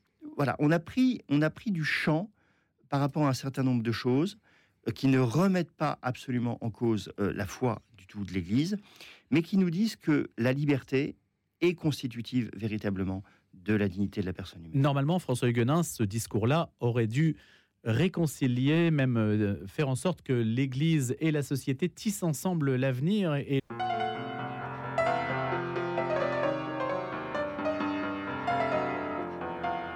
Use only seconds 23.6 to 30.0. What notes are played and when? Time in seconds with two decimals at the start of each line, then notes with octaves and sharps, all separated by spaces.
23.70 A#2
23.80 F#5
23.90 A3 F5
24.00 F#5
24.15 C2
24.39 C2
24.61 F1
24.84 F1
24.98 E5
25.06 E2 F5
25.30 C3
25.52 F3
25.76 F3
25.97 C3 E5
26.10 D#5
26.16 C#5
26.20 C3 D5
26.32 D5
26.43 D#3 C#5
26.67 D#3
26.80 C5
26.89 F#3 C#5
27.12 D#2
27.34 G2 D5
27.58 G2
27.65 D#5
27.80 G2
28.03 G2
28.27 F1
28.47 F1 F5
28.60 E5
28.72 F#3 D#5
28.94 F1
29.18 F3
29.41 E2
29.63 E2 F5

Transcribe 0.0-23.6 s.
voilà, on a pris, on a pris du champ par rapport à un certain nombre de choses euh, qui ne remettent pas absolument en cause euh, la foi du tout de l'Église, mais qui nous disent que la liberté est constitutive véritablement de la dignité de la personne humaine. Normalement, François Huguenin, ce discours-là aurait dû réconcilier, même euh, faire en sorte que l'Église et la société tissent ensemble l'avenir et